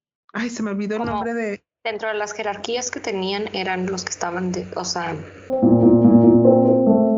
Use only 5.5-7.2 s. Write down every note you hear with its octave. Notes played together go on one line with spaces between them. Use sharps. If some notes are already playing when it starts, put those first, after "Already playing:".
Already playing: C4
A#2
A#2
A#2
A#2
C4
C4
A3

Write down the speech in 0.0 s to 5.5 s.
ay, se me olvidó el nombre de... Dentro de las jerarquías que tenían eran los que estaban, de, o sea...